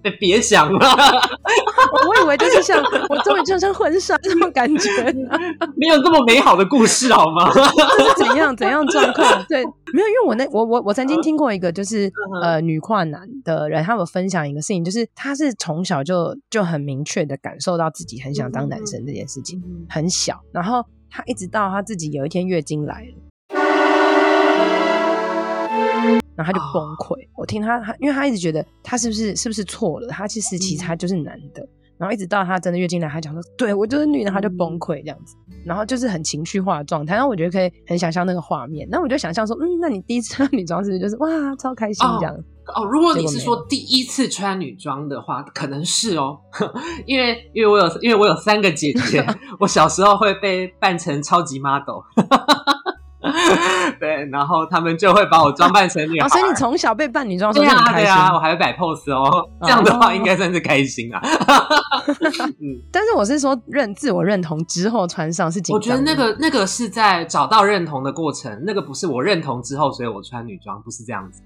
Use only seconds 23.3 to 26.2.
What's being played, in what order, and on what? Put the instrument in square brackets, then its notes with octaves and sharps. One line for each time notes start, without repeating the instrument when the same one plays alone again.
[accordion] D4 F#4 [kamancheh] D#4 G4 [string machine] E5 F5 B5
[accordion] F#3 A3 E4
[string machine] A#3 A4 C5 [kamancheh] A5